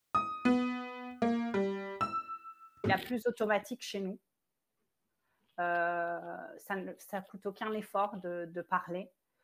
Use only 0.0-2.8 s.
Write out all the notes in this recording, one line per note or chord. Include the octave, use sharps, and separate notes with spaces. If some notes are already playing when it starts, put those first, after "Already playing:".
D#6
B3
A#3
G3
E6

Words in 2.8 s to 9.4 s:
est la plus automatique chez nous. ça ne coûte aucun effort de parler.